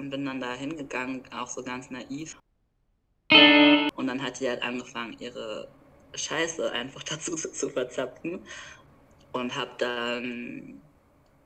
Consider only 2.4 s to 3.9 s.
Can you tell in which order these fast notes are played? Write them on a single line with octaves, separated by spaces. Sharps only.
D#4 A4 D4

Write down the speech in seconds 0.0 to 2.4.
und bin dann da hingegangen, auch so ganz naiv.